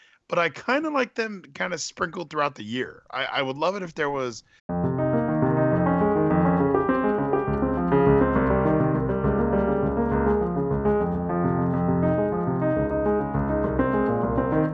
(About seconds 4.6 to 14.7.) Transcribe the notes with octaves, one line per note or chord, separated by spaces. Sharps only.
F2
C3
D#4
A#3
D#3
C3
D#4
F2
C#4
G#3
D#3
F2
C#4
C#3
G4
C4
G#3
C#3
G4
C#2
C4
F3
C#3
C#2
C4
C2
G3
D#3
C3
C2
G3
C#2
A#3
G3
C#3
C#2
A#3
C#2
G#3
F3
C#3
C#2
G#3
F2
F2
F3
C3
F2
F2
C3
D#4
G#3
F3
C3
D#4
C#2
D#4
G#3
C#3
C#2
D#4
C2
C4
G#3
A#2
C2
C4
D#3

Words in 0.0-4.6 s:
But I kind of like them kind of sprinkled throughout the year. I, I would love it if there was,